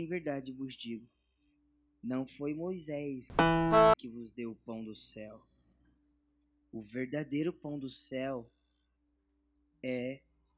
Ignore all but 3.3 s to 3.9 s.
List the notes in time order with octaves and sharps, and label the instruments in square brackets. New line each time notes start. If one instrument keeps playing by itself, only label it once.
[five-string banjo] E3
[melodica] A3 E4 A4